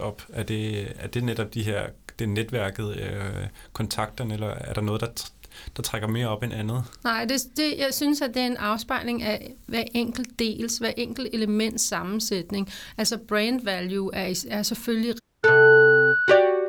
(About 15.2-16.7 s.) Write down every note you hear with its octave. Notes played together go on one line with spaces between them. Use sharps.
C3 A4 F#6
F#4 G4 D5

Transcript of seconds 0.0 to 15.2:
op? Er det, er det netop de her, det netværket, øh, kontakterne, eller er der noget, der der trækker mere op end andet? Nej, det, det, jeg synes, at det er en afspejling af hver enkelt dels, hver enkelt elements sammensætning. Altså brand value er, er selvfølgelig